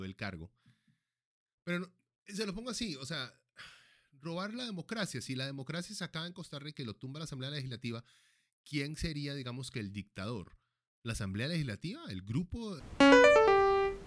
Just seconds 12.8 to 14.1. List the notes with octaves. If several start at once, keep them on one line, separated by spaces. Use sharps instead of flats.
C#4
B4
D5
A4
G4